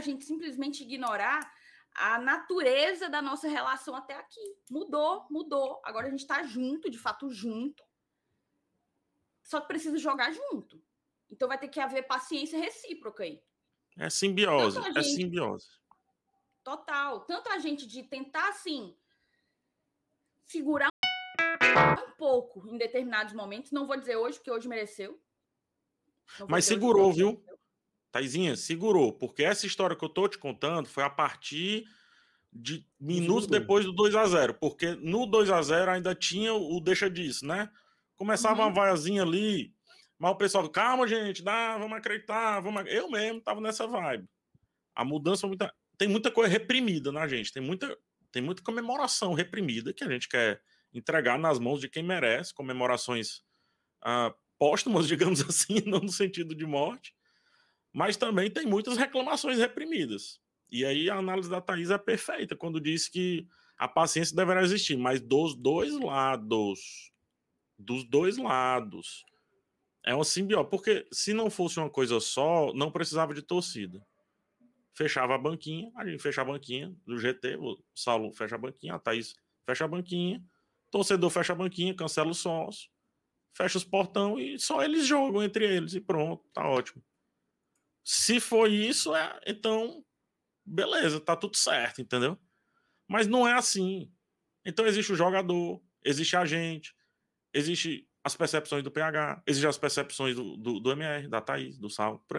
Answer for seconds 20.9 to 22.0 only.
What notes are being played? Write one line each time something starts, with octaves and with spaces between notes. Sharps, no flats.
F#5
E4
B3 E4 F#4 G#4 B4 C5
D2 D3 E3 F#3 A#3 D#4